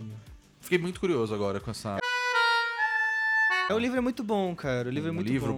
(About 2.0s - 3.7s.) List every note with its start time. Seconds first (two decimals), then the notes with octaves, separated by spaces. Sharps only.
2.02 B4
2.34 A#4
2.78 A5
3.50 F#4